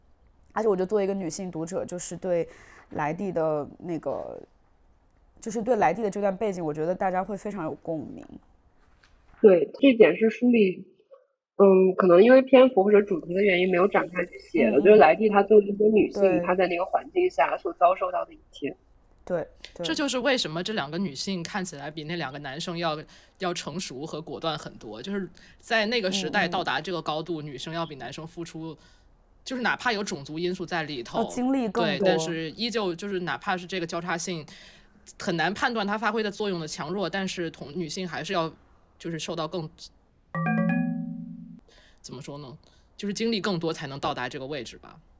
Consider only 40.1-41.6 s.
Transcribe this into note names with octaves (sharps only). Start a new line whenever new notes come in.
E3
A3
F3
B3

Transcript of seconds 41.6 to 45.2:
怎么说呢？就是经历更多才能到达这个位置吧。